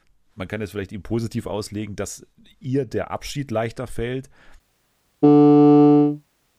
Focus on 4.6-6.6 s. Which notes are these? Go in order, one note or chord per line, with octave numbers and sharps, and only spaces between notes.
D3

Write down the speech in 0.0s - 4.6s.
man kann es vielleicht ihm positiv auslegen, dass ihr der Abschied leichter fällt